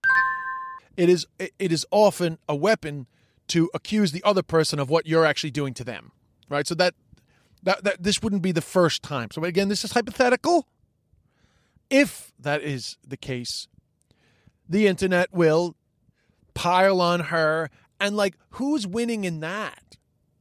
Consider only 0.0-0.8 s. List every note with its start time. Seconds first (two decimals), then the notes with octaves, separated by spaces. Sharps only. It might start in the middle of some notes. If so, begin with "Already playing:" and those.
0.04 G6
0.09 C6
0.15 A6